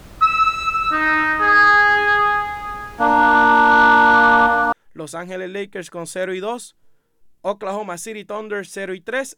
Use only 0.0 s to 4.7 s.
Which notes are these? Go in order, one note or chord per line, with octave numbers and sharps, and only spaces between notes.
E6
D#4
G#4
A#3 D4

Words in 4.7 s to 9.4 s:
Los Ángeles Lakers con 0 y 2. Oklahoma City Thunder 0 y 3.